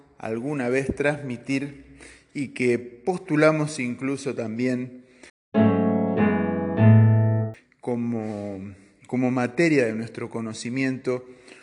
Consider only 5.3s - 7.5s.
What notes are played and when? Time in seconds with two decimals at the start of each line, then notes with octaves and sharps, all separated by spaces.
5.54 G#2 F#3 A3 C#4
6.17 F#2 E3 G#3 B3
6.77 A2 G#3 B3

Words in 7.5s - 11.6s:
como, como materia de nuestro conocimiento,